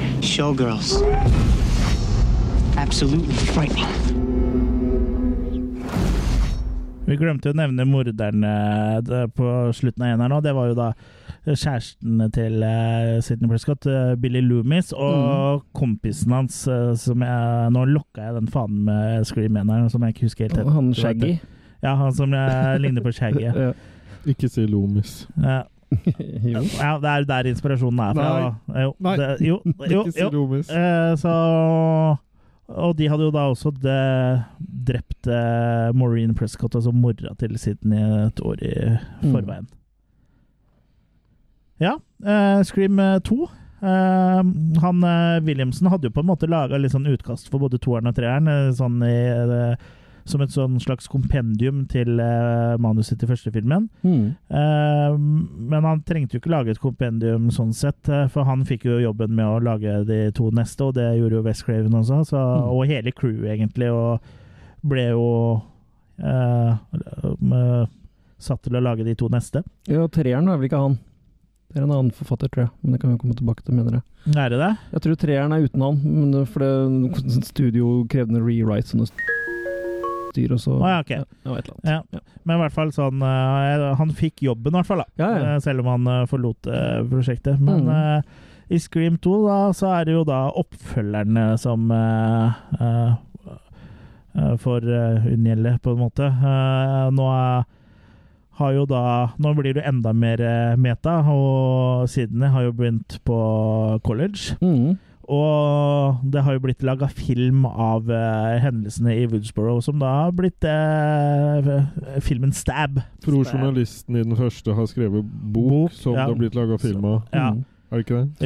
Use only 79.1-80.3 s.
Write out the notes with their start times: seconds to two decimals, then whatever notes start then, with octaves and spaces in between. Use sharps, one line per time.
79.18 A#6
79.28 A#4 G#6
79.47 F4
79.66 C#5
79.84 F4
80.03 A#4 C#6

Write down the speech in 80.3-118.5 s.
styr, og så ah, ja, ok. ja, et eller annet. Ja. Men i hvert fall sånn eh, Han fikk jobben, i hvert fall, da. Ja, ja. Eh, selv om han eh, forlot prosjektet. Men Mm. uh, i Scream 2 da, så er det jo da oppfølgerne som uh, får uh, unngjelde, på en måte. Nå er har jo da Nå blir det enda mer eh, meta, og Sydney har jo begynt på college. Mm. Og det har jo blitt laga film av uh, hendelsene i Woodsboro, som da har blitt uh, filmen Stab. Tror journalisten i den første har skrevet bok, Bok, som ja. det har blitt laga film av. Ja. Mm. Er det ikke det?